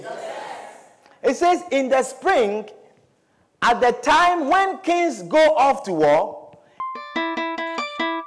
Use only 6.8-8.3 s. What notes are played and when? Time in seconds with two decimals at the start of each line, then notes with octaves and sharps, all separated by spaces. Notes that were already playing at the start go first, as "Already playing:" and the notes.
Already playing: C6
6.95 D5
7.16 E4
7.37 E4
7.58 E4
7.78 D5 D6
7.99 E4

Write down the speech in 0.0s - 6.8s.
Yes. It says, in the spring, at the time when kings go off to war,